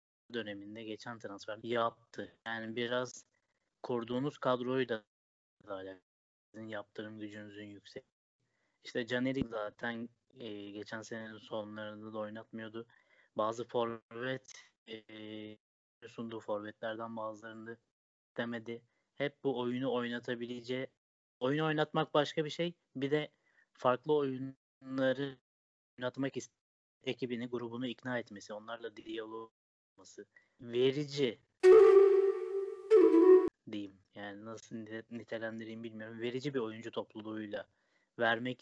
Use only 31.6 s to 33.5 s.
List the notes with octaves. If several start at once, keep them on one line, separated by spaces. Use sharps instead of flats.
F#4
A4
G4
A4
F#4
E4
E4
F#4